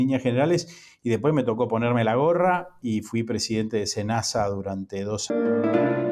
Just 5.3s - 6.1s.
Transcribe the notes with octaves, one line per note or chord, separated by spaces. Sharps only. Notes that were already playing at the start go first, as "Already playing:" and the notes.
Already playing: A#3 D4
A2
E4
C2 D4 F4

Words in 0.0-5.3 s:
líneas generales. Y después me tocó ponerme la gorra y fui presidente de SENASA durante dos